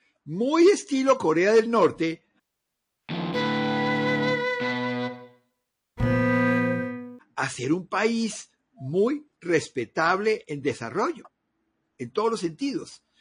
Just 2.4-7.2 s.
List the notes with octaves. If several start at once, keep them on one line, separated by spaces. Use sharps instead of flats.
D#2 F3
A2 D3 B4
B2
A#2 F3 B3 C5